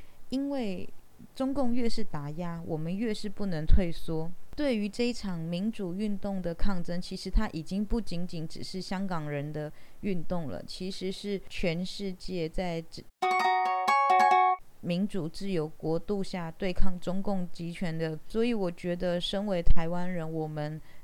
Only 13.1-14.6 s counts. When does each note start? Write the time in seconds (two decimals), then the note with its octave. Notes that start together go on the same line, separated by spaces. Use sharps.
13.22 F#4 D#6
13.31 C#6
13.39 F#4 A#5 D#6
13.65 C#5
13.88 C#5 G#5 C#6
14.10 F#4
14.19 G#5 C#6
14.31 F#4